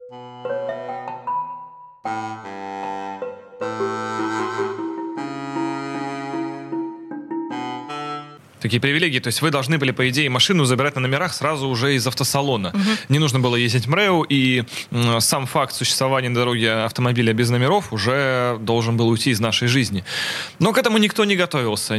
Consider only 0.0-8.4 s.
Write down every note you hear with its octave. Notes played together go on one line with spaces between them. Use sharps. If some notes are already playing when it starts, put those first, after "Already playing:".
Already playing: B4
B2
B4
C#5
E5
G5
A5
B5
A2 G5
G2
A5
B4
A2 B4
G4
E4
F#4
G4
E4
E4
C#3 D4
E4
D4
E4
E4
D4
E4
B2 D4
D3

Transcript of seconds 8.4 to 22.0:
такие привилегии, то есть вы должны были, по идее, машину забирать на номерах сразу уже из автосалона. Не нужно было ездить в МРЭО, и м, сам факт существования на дороге автомобиля без номеров уже должен был уйти из нашей жизни. Но к этому никто не готовился.